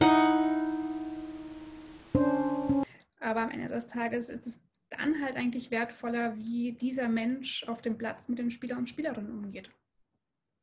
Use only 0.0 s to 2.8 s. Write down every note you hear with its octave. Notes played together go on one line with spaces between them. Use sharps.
D#4 E4 F#5
C#4 D4 C5
C#4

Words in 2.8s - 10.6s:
Aber am Ende des Tages ist es dann halt eigentlich wertvoller, wie dieser Mensch auf dem Platz mit den Spielern und Spielerinnen umgeht.